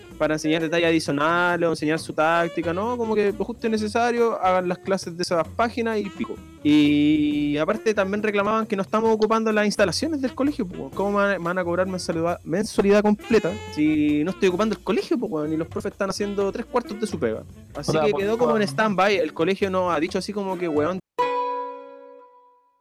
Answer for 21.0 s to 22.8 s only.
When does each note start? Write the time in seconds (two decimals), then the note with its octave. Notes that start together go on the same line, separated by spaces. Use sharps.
21.19 C#4 B4